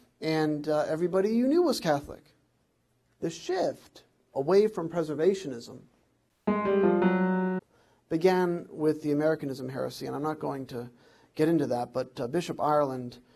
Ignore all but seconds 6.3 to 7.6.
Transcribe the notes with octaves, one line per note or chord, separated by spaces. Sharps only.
G#3
G3
F3
F#3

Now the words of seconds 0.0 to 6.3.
and uh, everybody you knew was Catholic. The shift away from preservationism